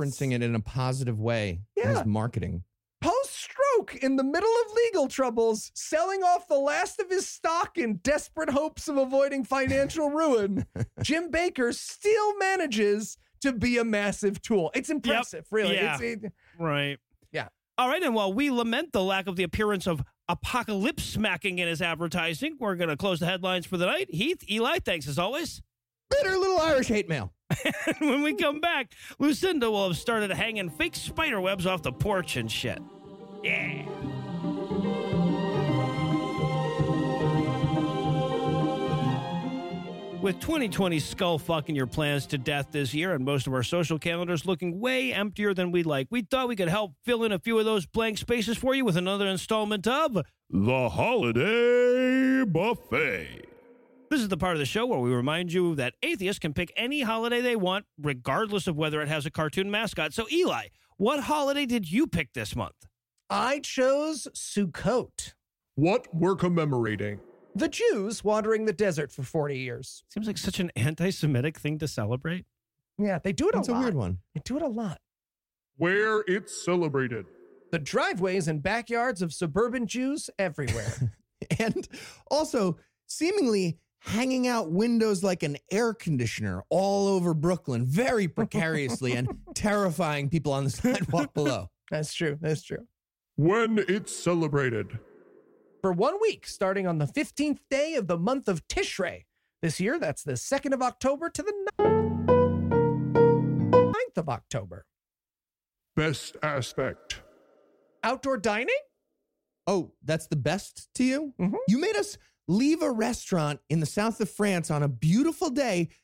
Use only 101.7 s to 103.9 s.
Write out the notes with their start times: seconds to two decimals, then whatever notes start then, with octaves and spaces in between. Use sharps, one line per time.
101.79 G#4
101.85 F#2 D#3 F#3 A#3 A4
102.28 F#2 D#3 F#3 A#3 B4
102.71 C3 E3 A3 D4 A#4
103.15 C3 E3 A3 D4 A#4
103.59 A2 F3 A#3 D4
103.73 B4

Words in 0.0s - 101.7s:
referencing it in a positive way. in Yeah. His marketing. In the middle of legal troubles, selling off the last of his stock in desperate hopes of avoiding financial ruin, Jim Bakker still manages to be a massive tool. It's impressive, really. Yeah. It's, it- Right. Yeah. All right. And while we lament the lack of the appearance of apocalypse smacking in his advertising, we're going to close the headlines for the night. Heath, Eli, thanks as always. Bitter little Irish hate mail. when we come back, Lucinda will have started hanging fake spider webs off the porch and shit. Yeah. With 2020 skull fucking your plans to death this year and most of our social calendars looking way emptier than we'd like, we thought we could help fill in a few of those blank spaces for you with another installment of The Holiday Buffet. This is the part of the show where we remind you that atheists can pick any holiday they want, regardless of whether it has a cartoon mascot. So, Eli, what holiday did you pick this month? I chose Sukkot. What we're commemorating. The Jews wandering the desert for 40 years. Seems like such an anti Semitic thing to celebrate. Yeah, they do it That's a lot. It's a weird one. They do it a lot. Where it's celebrated. The driveways and backyards of suburban Jews everywhere. And also, seemingly hanging out windows like an air conditioner all over Brooklyn, very precariously and terrifying people on the sidewalk below. That's true. That's true. When it's celebrated. For one week, starting on the 15th day of the month of Tishrei. This year, that's the 2nd of October to the